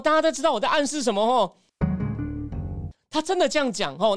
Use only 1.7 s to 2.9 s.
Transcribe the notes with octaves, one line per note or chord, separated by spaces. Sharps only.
D#2 D#3 F#3 G#3
D2 A2 C#3 G#3
D1 D4
F#1 D#2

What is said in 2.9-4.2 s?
他真的这样讲哦？